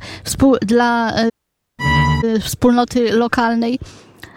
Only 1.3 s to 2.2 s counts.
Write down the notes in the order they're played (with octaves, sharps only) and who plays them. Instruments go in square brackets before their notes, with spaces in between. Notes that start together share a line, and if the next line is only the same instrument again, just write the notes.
[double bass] D#2 D3 [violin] B5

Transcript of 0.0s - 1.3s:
współ- dla